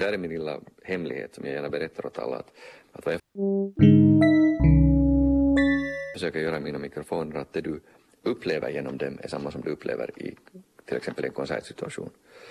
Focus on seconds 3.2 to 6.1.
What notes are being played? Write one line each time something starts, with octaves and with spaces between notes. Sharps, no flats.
G3
G#2 D3 G#3 D#4
E5 B6
C2 D#3 C#4
C#5 A6 B6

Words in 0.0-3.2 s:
där är min lilla hemlighet som jag gärna berättar åt alla att, att vad jag